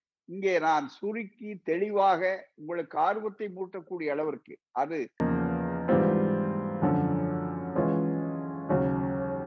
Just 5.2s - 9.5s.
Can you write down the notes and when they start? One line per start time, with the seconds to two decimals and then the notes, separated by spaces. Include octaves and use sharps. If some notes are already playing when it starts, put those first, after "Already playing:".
Already playing: E2 C#3 F3 A#3 D#4
5.88 G#2 E3 G3 C4 F4
6.82 F#2 D3 F3
7.76 E3 G#3 C#4 F4
8.69 D#2 C#3 F#3